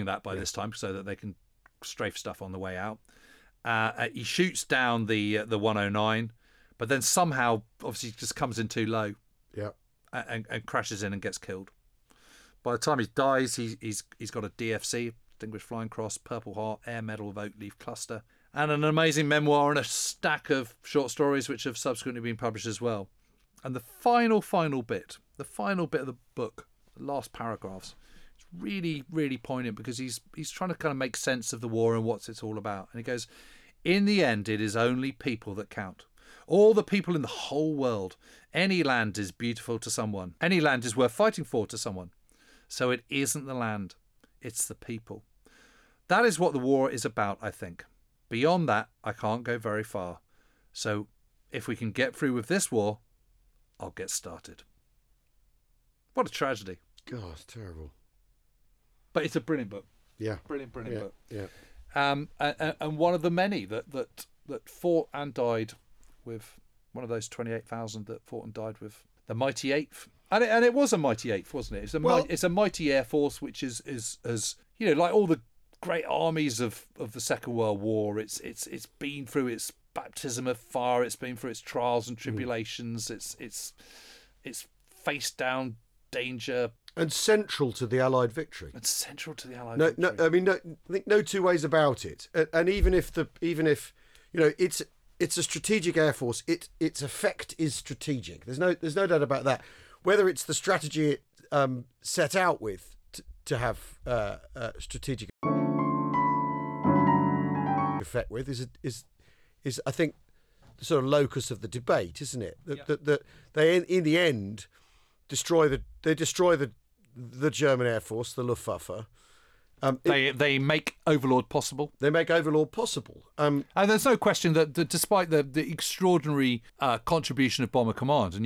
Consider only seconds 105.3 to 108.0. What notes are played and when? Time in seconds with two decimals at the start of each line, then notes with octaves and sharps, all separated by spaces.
105.43 D3 F3 A3 C#4 C#6
105.79 C6
106.14 B5
106.84 G2 D3 F#3 A3 C#4 B5
106.95 B5
107.07 A#5
107.55 G#5
107.66 G5
107.78 C#6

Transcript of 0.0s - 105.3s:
that by this time so that they can strafe stuff on the way out. Uh, uh, he shoots down the uh, the 109, but then somehow, obviously, just comes in too low yeah and, and, crashes in and gets killed. By the time he dies, he, he's he's got a DFC, Distinguished Flying Cross, Purple Heart, Air Medal of Oak Leaf Cluster, and an amazing memoir and a stack of short stories which have subsequently been published as well. And the final, final bit, the final bit of the book, the last paragraphs, it's really, really poignant because he's he's trying to kind of make sense of the war and what it's all about. And he goes, in the end, it is only people that count. All the people in the whole world. Any land is beautiful to someone. Any land is worth fighting for to someone. So it isn't the land, it's the people. That is what the war is about, I think. Beyond that, I can't go very far. So if we can get through with this war, I'll get started. What a tragedy. god it's terrible But it's a brilliant book. yeah Brilliant, brilliant yeah book. yeah um, and, and one of the many that, that, that fought and died with one of those 28,000 that fought and died with the mighty eighth. And it, and it was a mighty eighth, wasn't it? It's a, Well- mi- it's a mighty air force, which is, is, is, you know, like all the great armies of, of the Second World War. It's it's it's been through its baptism of fire. It's been through its trials and mm. tribulations. It's it's it's faced down danger. And central to the Allied victory. And central to the Allied. No, victory. no, I mean, no, I think no two ways about it. And, and even if the, even if, you know, it's it's a strategic air force. It its effect is strategic. There's no there's no doubt about that. Whether it's the strategy it um, set out with to, to have uh, uh, strategic